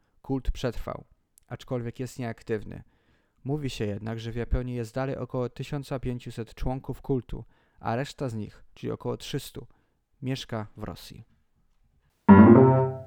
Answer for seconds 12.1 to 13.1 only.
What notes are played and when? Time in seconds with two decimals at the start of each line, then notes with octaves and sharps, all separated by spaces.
12.29 G2
12.37 A2
12.46 A#2
12.55 C3